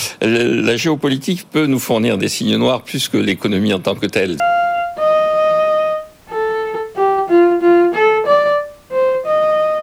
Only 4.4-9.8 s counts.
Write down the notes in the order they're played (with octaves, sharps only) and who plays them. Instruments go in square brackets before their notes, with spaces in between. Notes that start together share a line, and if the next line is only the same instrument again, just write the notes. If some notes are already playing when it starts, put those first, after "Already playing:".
Already playing: [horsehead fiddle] F5
D#5
A4
G4
F4
F4
A4
D5
C5
D#5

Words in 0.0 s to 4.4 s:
la géopolitique peut nous fournir des signes noirs plus que l'économie en tant que telle.